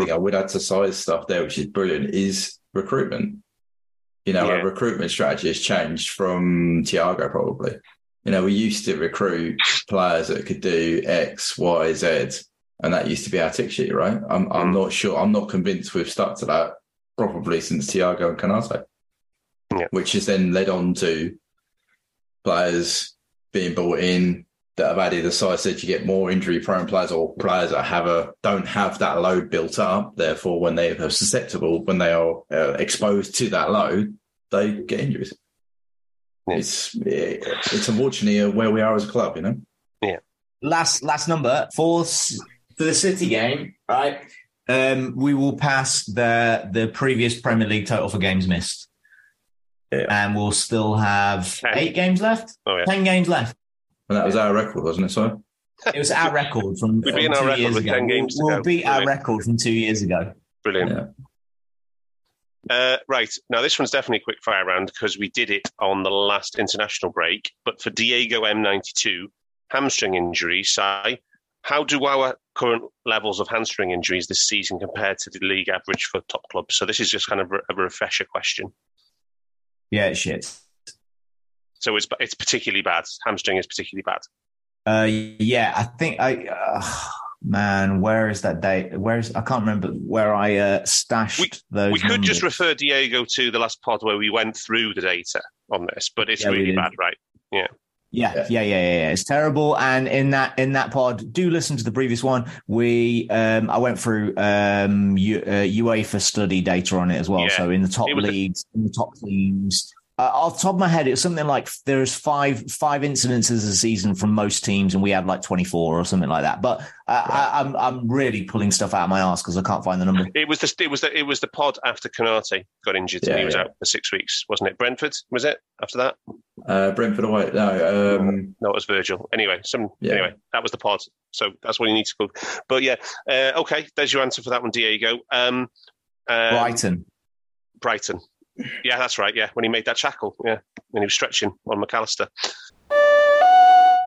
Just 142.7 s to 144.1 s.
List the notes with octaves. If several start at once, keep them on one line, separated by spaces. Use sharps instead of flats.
D5
F#5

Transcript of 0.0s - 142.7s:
thing I would add to size stuff there, which is brilliant, is recruitment. You know, Yeah. our recruitment strategy has changed from Thiago probably. You know, we used to recruit players that could do X, Y, Z, and that used to be our tick sheet, right? I'm I'm Mm. not sure. I'm not convinced we've stuck to that probably since Thiago and Konaté. Yeah. Which has then led on to players being brought in that have added, as I said, you get more injury prone players or players that have a don't have that load built up. Therefore, when they are susceptible, when they are uh, exposed to that load, they get injuries. Yeah. It's it's unfortunately uh, where we are as a club, you know. Yeah. Last last number for for the City game, right? Um, we will pass the the previous Premier League total for games missed. Yeah. and we'll still have Ten. eight games left. Oh, yeah. Ten games left. And that was our record, wasn't it? So It was our record from, We're from beating our two record years with ago. 10 games to we'll go. beat our Brilliant. record from two years ago. Brilliant. yeah. Uh, right. Now, this one's definitely a quick fire round because we did it on the last international break. But for Diego M92, hamstring injury, Si, how do our current levels of hamstring injuries this season compare to the league average for top clubs? So this is just kind of a refresher question. Yeah, it's shit. So it's it's particularly bad. Hamstring is particularly bad. Uh, yeah, I think I. Uh, man, where is that date? Where is I can't remember where I uh, stashed We- those. we could just refer Diego to the last pod where we went through the data on this, but it's Yeah, really bad, right? Yeah, yeah, yeah, yeah, yeah. It's terrible. And in that in that pod, do listen to the previous one. We um, I went through um, U, uh, UEFA study data on it as well. Yeah. So in the top was a- leagues, in the top teams. Uh, off the top of my head, it was something like there's five five incidences a season from most teams, and we had like 24 or something like that. But uh, I, I'm I'm really pulling stuff out of my ass because I can't find the number. It was the it was the it was the pod after Konaté got injured and he was yeah. out for six weeks, wasn't it? Brentford was it after that? Uh, Brentford away. No, um, No, it was Virgil. Anyway, some Yeah. anyway that was the pod. So that's what you need to go. But yeah, uh, okay. There's your answer for that one, Diego. Um, um, Brighton. Brighton. Yeah, that's right. Yeah, when he made that shackle. Yeah, when he was stretching on McAllister.